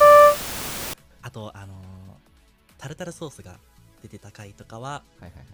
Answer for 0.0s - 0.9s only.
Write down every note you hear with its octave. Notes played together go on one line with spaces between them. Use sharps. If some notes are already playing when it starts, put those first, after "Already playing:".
Already playing: D5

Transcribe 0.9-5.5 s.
あと、あのータルタルソースが出てた回とかは、はいはいはい。